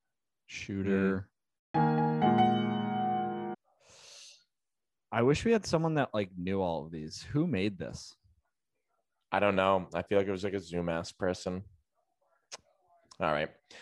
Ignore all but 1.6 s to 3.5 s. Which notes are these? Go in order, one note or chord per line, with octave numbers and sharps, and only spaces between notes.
D#3 A#3 G#5
G#5
A#2 G#3 F#5
F#5